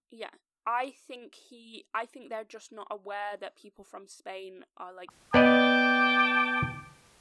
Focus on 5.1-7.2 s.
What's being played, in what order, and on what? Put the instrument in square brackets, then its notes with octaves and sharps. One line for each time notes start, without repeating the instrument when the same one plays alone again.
[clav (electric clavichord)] B3 D5 D#5 [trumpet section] G5 A5 D6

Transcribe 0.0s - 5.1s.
yeah. I think he I think they're just not aware that people from Spain are like